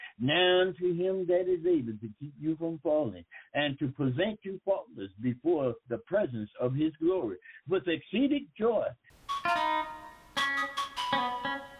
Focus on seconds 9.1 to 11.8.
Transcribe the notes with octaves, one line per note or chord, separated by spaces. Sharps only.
C#6
F4 A#5
D#4 B5
C#4 C#6
D#6
C#6
B5
C#4
B3
C#4